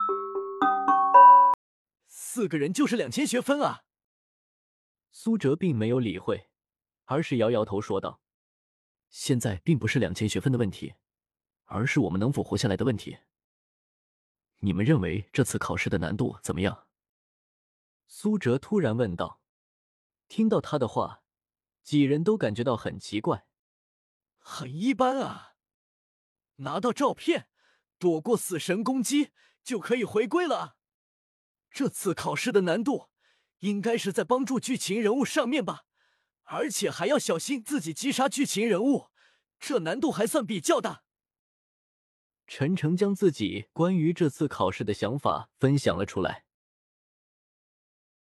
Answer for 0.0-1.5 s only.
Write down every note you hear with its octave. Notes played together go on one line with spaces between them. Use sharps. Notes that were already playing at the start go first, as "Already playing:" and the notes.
Already playing: E6
G4
G4
C#4 D#6
C#4 C#6
C#5 B5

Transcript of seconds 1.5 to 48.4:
四个人就是两千学分啊！”苏哲并没有理会，而是摇摇头说道：“现在并不是两千学分的问题，而是我们能否活下来的问题。你们认为这次考试的难度怎么样？”苏哲突然问道。听到他的话，几人都感觉到很奇怪，很一般啊！拿到照片，躲过死神攻击就可以回归了。这次考试的难度应该是在帮助剧情人物上面吧，而且还要小心自己击杀剧情人物，这难度还算比较大。陈诚将自己关于这次考试的想法分享了出来。